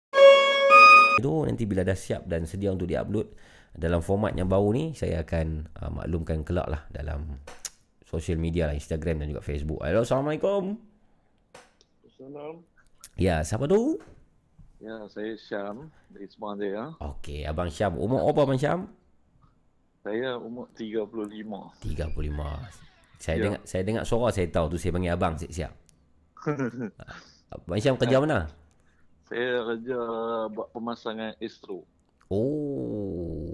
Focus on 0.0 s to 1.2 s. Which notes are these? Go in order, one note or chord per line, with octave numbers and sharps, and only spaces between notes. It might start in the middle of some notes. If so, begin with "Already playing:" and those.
C#5
D#6